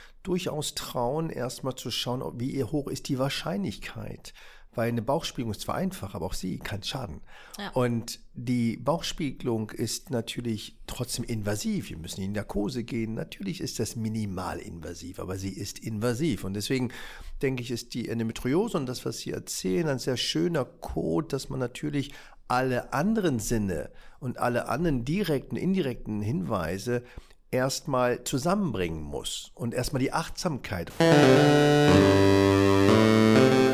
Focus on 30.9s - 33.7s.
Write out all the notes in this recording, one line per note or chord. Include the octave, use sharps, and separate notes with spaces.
E3
D3
C3
D3
F#2
G2
A2
C3
C3